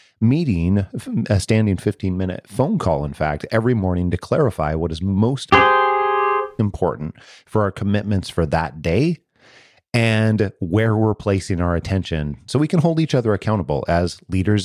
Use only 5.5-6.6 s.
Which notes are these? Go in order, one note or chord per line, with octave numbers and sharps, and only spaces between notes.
G4 G#4 C5